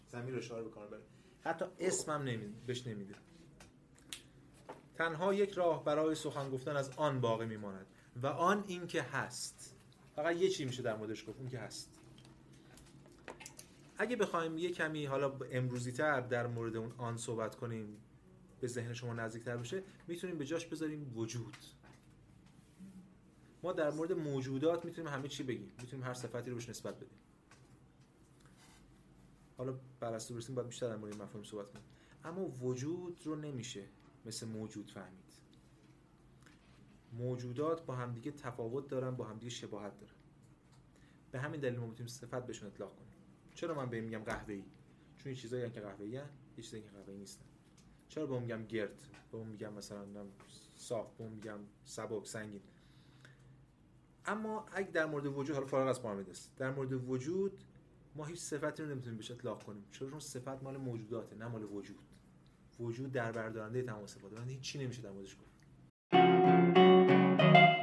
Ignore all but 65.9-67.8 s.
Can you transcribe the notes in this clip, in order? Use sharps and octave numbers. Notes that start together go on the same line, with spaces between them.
F2 C#3 F3 F#4
F2 C#3 F3
C#2 C#3 F#3 F#4
C#2 C#3 F#3
D#2 D#3 F#3 D#5
F5